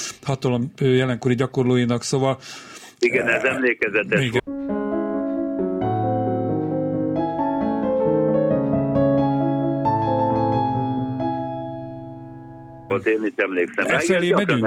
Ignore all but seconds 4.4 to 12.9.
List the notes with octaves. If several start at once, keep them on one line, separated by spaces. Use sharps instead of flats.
C#4
G#3
E4
C#4
E4
F#3
A2 F#5
C4
F#3
D#3
C4
D#3
E4 G#5
C#4 A5
A3 G#5
A3 C5
A4
D#3
C5
A3
C#5
C#3 D#5
C#3 E5
C#3 C#5
C#4 G#5
E4
E4
A2 A5
G#5
C4
A5
A2
G#5
C3 G#5
C3
C3
E4 G#5